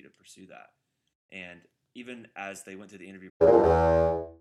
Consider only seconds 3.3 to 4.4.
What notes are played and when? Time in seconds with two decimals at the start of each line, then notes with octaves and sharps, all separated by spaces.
3.40 E2
3.46 A#2
3.52 F2
3.58 G2
3.63 E2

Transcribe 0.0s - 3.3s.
to pursue that. And even as they went through the interview